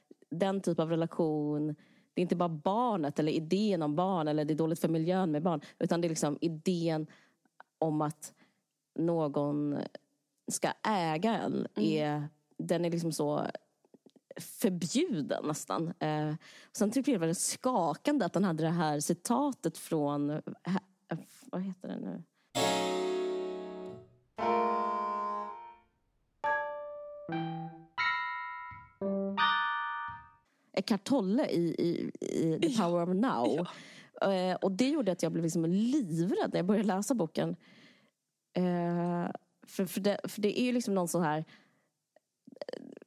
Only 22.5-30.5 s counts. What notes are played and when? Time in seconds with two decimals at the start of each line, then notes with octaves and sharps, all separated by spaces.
22.55 F#3 A3 C#4 D#4 F5
24.38 G#3 A3 F4 A#4
26.44 D5 A5 G#6
27.29 E3 G5
27.98 B5 E6 F6 A#6 C7 C#7
29.01 G3
29.38 A#5 D6 D#6 F#6 G6 A6